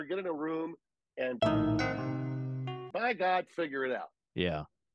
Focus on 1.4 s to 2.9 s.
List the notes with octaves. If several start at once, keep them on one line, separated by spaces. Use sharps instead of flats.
A#1 A2 D#3 D#4 E5
D#3 C4 F#5
C3
F#4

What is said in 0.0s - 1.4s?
get in a room, and